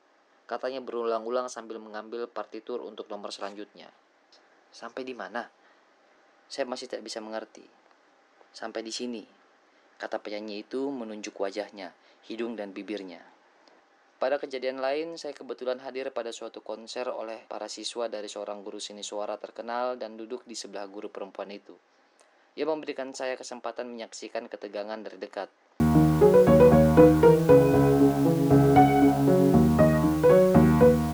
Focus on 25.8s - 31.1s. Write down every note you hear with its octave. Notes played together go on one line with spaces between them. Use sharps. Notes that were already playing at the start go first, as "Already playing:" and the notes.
Already playing: D#2
D#3
F#3 G#4
B4
D#2 C#5
B4
D#2 C#5
D#3 B4
E3 A#4
C#2 B4
C#2
C#3
E3
C#2
C#2 F#5
C#3
F#3
D#2
D#2 D#5
D#3
B4
F#3 C#5
D#2
D#2 B4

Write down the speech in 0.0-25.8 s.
Katanya berulang-ulang sambil mengambil partitur untuk nomor selanjutnya. Sampai di mana? Saya masih tidak bisa mengerti. Sampai di sini, Kata penyanyi itu menunjuk wajahnya, hidung dan bibirnya. Pada kejadian lain, saya kebetulan hadir pada suatu konser oleh para siswa dari seorang guru seni suara terkenal dan duduk di sebelah guru perempuan itu. Ia memberikan saya kesempatan menyaksikan ketegangan dari dekat.